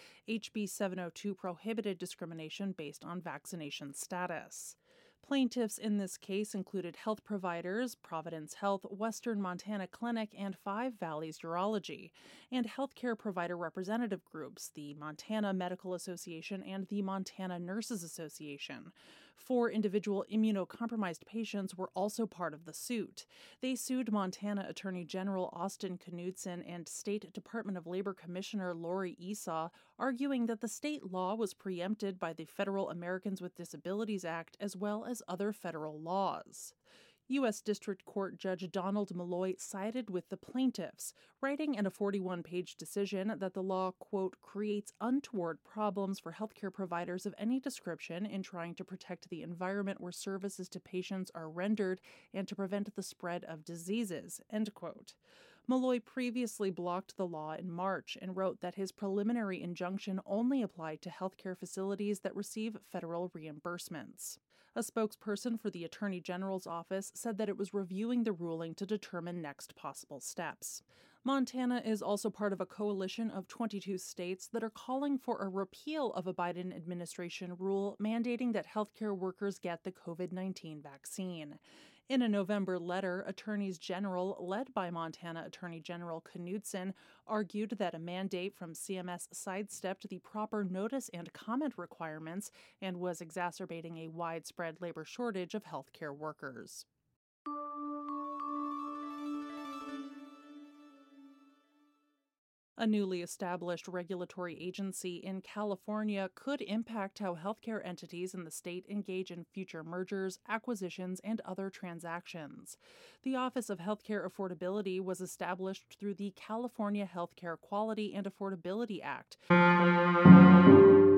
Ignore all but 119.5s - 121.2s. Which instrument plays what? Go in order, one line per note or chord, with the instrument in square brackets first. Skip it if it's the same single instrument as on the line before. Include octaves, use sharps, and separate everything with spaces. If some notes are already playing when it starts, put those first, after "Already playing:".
Already playing: [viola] F3
F3
[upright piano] F#2 F#3
G2 G3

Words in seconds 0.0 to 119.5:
HB 702 prohibited discrimination based on vaccination status. Plaintiffs in this case included health providers, Providence Health, Western Montana Clinic, and Five Valleys Urology, and healthcare provider representative groups, the Montana Medical Association and the Montana Nurses Association. Four individual immunocompromised patients were also part of the suit. They sued Montana Attorney General Austin Knudsen and State Department of Labor Commissioner Laurie Esau, arguing that the state law was preempted by the Federal Americans with Disabilities Act as well as other federal laws. U.S. District Court Judge Donald Molloy sided with the plaintiffs, writing in a 41 page decision that the law, quote, creates untoward problems for healthcare providers of any description in trying to protect the environment where services to patients are rendered and to prevent the spread of diseases, end quote. Molloy previously blocked the law in March and wrote that his preliminary injunction only applied to healthcare facilities that receive federal reimbursements. A spokesperson for the Attorney General's office said that it was reviewing the ruling to determine next possible steps. Montana is also part of a coalition of 22 states that are calling for a repeal of a Biden administration rule mandating that healthcare workers get the COVID 19 vaccine. In a November letter, attorneys general, led by Montana Attorney General Knudsen, argued that a mandate from CMS sidestepped the proper notice and comment requirements and was exacerbating a widespread labor shortage of healthcare workers. A newly established regulatory agency in California could impact how healthcare entities in the state engage in future mergers, acquisitions, and other transactions. The Office of Healthcare Affordability was established through the California Healthcare Quality and Affordability Act,